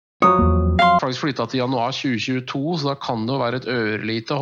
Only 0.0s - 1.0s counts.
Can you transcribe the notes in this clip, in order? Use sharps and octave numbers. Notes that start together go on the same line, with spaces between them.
F2 F#3 C#5 D#6
E2 A#3
F5 C6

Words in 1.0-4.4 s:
faktisk flytta til januar 2022, så da kan det jo være et ørlite